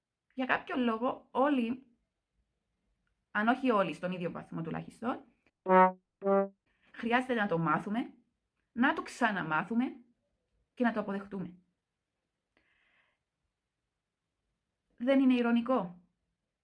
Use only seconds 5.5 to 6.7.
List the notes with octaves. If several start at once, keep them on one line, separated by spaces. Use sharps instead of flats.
F#3
G3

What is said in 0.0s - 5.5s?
για κάποιο λόγο όλοι, αν όχι όλοι στον ίδιο βαθμό τουλάχιστον,